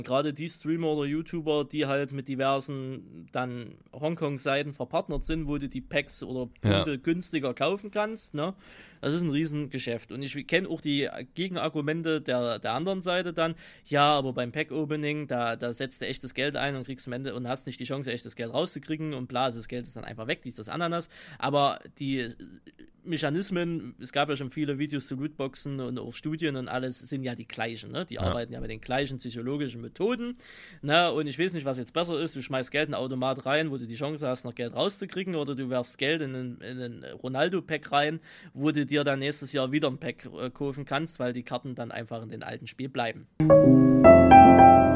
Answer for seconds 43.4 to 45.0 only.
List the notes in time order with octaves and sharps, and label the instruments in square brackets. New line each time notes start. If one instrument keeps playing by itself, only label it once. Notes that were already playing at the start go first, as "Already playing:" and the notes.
Already playing: [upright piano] D#3
C#5
C3
F2 E5
G5
F2
G5